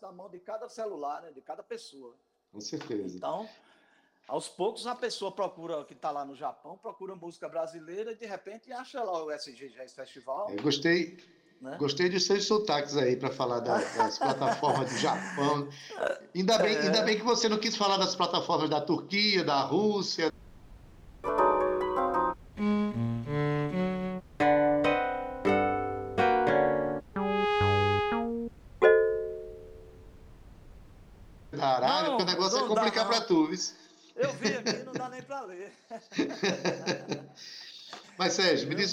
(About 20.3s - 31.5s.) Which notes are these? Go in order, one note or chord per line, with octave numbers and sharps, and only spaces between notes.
A3 D4 B4 D5
F#3 G#3 D#4 D5
C#5
B5
C4 F5
F3 D#4
G#3
A#2
D3
F#3
D3 D4 B4 F#5
C4 B4 D#5 F#5
G2 A4 F#5
A#3 F#4 B4 G5
D3 C#4
G3 G#4
G2
A#3
F#4 A4 C5 D#5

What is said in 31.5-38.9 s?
da Arábia, não, porque o negócio é complicar para tu. Eu vi aqui, não dá nem para ler. Mas, Sérgio, me diz